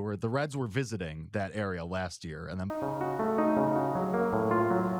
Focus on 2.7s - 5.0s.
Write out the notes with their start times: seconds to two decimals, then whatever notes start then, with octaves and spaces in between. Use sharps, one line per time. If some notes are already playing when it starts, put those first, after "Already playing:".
Already playing: D#4
2.82 C#3
3.01 F#4
3.19 A3
3.38 D#4
3.57 C#3
3.76 F#4
3.95 F#3
4.14 A#3
4.33 A2
4.51 F4
4.70 F#3